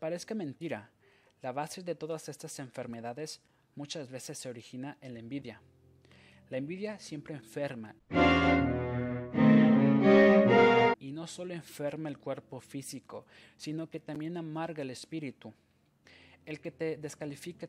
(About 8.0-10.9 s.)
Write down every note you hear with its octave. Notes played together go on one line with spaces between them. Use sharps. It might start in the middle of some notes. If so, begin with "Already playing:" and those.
E2 C#4 D4 F#4 C5 F5
B2
B2 D#3 A3 C4
C#3 A3
G3 G#3 C#4 G4 C#5 D#5
B2 F#4 G#4 A#4 F5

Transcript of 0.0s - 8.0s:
parezca mentira, la base de todas estas enfermedades muchas veces se origina en la envidia. La envidia siempre enferma,